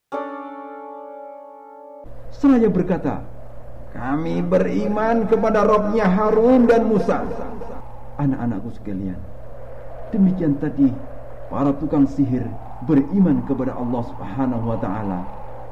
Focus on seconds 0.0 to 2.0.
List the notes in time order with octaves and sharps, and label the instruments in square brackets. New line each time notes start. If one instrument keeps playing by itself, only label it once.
[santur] C#4 D4 A4 D5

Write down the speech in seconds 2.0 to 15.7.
seraya berkata, kami beriman kepada Robnya Harun dan Musa anak-anakku sekalian. Demikian tadi para tukang sihir beriman kepada Allah Subhanahu wa taala